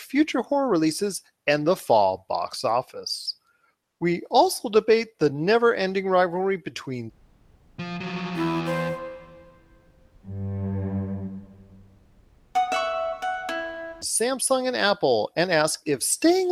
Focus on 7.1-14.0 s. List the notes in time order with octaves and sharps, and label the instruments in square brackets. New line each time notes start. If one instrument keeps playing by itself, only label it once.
[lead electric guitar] F3
F3 F#3
[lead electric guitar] E2 [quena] E4
[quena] C5
[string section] G2
[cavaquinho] F#5 D#6
E5 F#5 C#6
F#5
E4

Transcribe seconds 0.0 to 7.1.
future horror releases and the fall box office. We also debate the never ending rivalry between